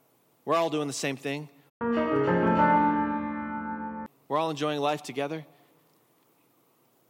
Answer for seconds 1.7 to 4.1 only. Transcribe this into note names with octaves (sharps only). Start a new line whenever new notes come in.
A#3
D#4
C#3
F3
A3
D4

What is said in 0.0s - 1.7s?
We're all doing the same thing.